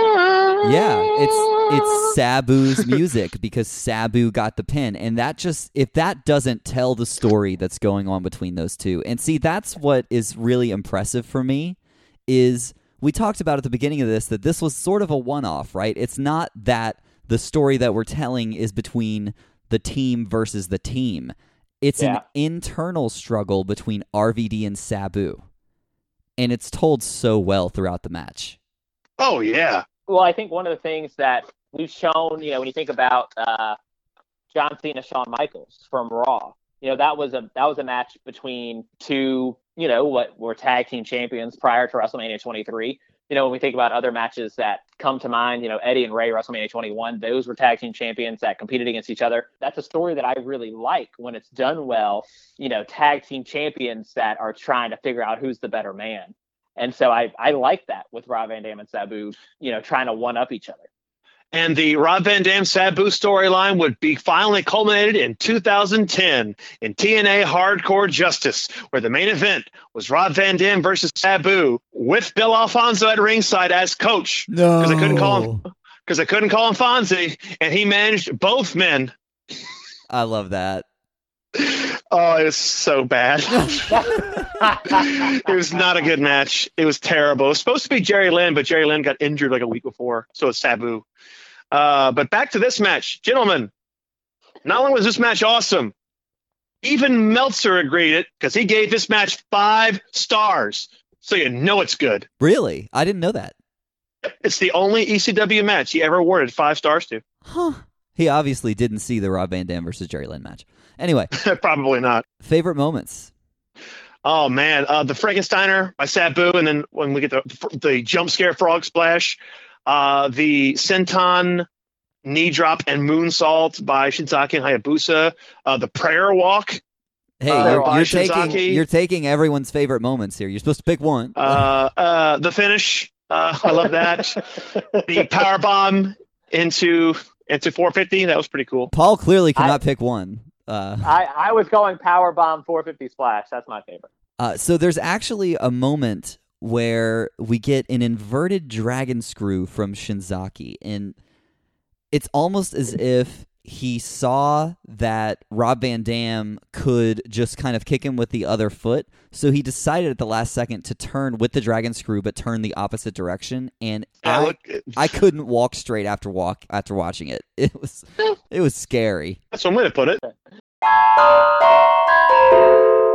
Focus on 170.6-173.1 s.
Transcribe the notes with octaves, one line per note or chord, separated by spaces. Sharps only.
F#5 A5 B5 C#6 E6 G#6
D5 A#5 C6 D#6 F6 F#6
E5 F#5 A#5 C6 C#6
B5 C6 G6 G#6
C5 A#5
F#4 A4 B4 C5 E5